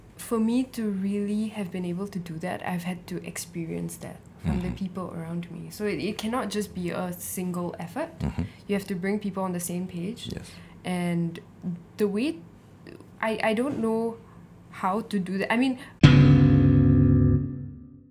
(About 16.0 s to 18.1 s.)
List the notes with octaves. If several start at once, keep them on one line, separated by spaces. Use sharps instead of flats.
G1 D2 C#3 B3